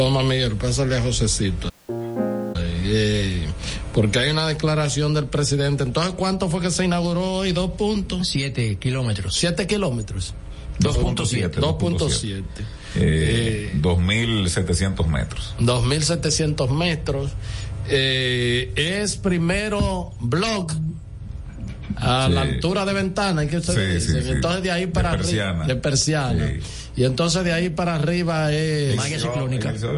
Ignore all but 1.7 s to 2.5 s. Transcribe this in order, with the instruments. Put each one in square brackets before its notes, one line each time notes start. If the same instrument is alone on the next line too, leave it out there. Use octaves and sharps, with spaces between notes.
[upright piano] A#2
G#3 C4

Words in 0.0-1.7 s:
Eh, Toma, Miguel, pásale a Josecito